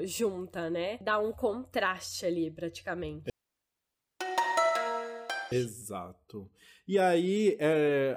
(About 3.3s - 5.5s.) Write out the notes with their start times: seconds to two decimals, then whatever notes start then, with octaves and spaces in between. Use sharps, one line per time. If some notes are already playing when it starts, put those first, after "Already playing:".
4.20 F#4
4.38 A#5
4.57 E5
4.75 A#3
5.30 G5